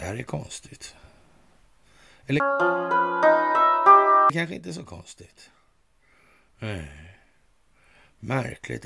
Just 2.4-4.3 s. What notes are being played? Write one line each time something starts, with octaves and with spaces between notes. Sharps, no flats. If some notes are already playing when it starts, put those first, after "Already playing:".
Already playing: C#4
F3
B4
D#4
E5
G4